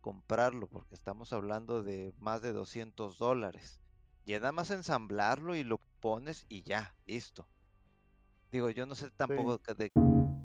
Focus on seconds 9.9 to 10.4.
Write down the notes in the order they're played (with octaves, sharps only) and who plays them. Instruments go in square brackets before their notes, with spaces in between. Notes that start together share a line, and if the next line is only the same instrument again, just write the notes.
[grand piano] F1 D#2 C#3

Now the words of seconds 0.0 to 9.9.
comprarlo, porque estamos hablando de más de 200 dólares. Y nada más ensamblarlo y lo pones y ya, listo. Digo, yo no sé tampoco de